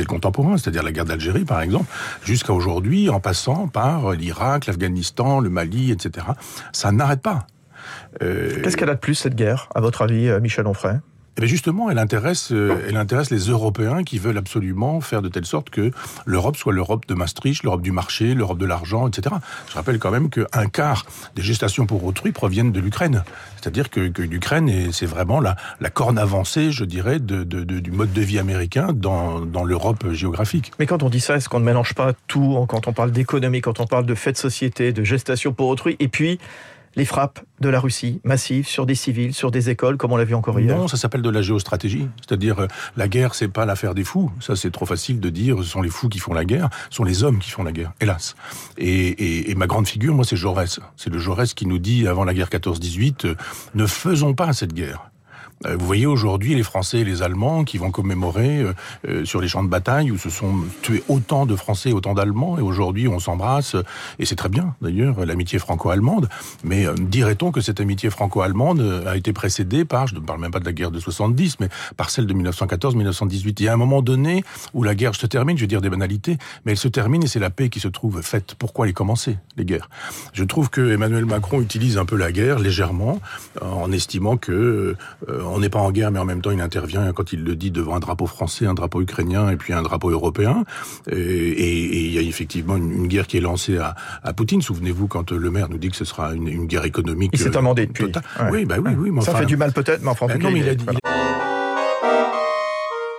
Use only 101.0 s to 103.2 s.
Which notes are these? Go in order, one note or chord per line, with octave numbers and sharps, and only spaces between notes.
E2 C3 B4 D5 A5 A#5
C#4 G4 B4
C5 C#5 D#5 A#5 C#6 D#6
A#3 B3 D#4 G4 A#4 E5
D#5 C6 C#6
A#4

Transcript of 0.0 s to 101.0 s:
le contemporain, c'est-à-dire la guerre d'Algérie, par exemple, jusqu'à aujourd'hui, en passant par l'Irak, l'Afghanistan, le Mali, etc. Ça n'arrête pas. Euh, Qu'est-ce qu'elle a de plus, cette guerre, à votre avis, euh, Michel Onfray? Eh bien justement, elle intéresse, euh, elle intéresse les Européens qui veulent absolument faire de telle sorte que l'Europe soit l'Europe de Maastricht, l'Europe du marché, l'Europe de l'argent, etc. Je rappelle quand même qu'un quart des gestations pour autrui proviennent de l'Ukraine. C'est-à-dire que, que l'Ukraine, est- c'est vraiment la, corne avancée, je dirais, du mode de vie américain dans, dans l'Europe géographique. Mais quand on dit ça, est-ce qu'on ne mélange pas tout quand on parle d'économie, quand on parle de faits de société, de gestation pour autrui, et puis les frappes de la Russie massives sur des civils, sur des écoles, comme on l'a vu encore hier Non, ça s'appelle de la géostratégie. C'est-à-dire, euh, la guerre, c'est pas l'affaire des fous. Ça, c'est trop facile de dire, ce sont les fous qui font la guerre, ce sont les hommes qui font la guerre, hélas. Et, ma grande figure, moi, c'est Jaurès. C'est le Jaurès qui nous dit, avant la guerre 14-18, euh, ne faisons pas cette guerre. Euh, Vous voyez aujourd'hui les Français et les Allemands qui vont commémorer euh, euh, sur les champs de bataille où se sont tués autant de Français, autant d'Allemands, et aujourd'hui on s'embrasse, et c'est très bien d'ailleurs, l'amitié franco-allemande, mais dirait-on que cette amitié franco-allemande a été précédée par, je ne parle même pas de la guerre de 70, mais par celle de 1914-1918. Il y a un moment donné où la guerre se termine, je vais dire des banalités, mais elle se termine et c'est la paix qui se trouve faite. Pourquoi les commencer, les guerres? Je trouve que Emmanuel Macron utilise un peu la guerre légèrement, en estimant que euh, on n'est pas en guerre, mais en même temps il intervient quand il le dit devant un drapeau français, un drapeau ukrainien et puis un drapeau européen. Et, il y a effectivement une, une guerre qui est lancée à, à Poutine. Souvenez-vous quand le maire nous dit que ce sera une, une guerre économique. Il s'est euh, amendé depuis. Ouais. Oui, bah oui, oui. mais Ça enfin, fait du mal peut-être, mais enfin, en tout non, mais il a, dit, voilà.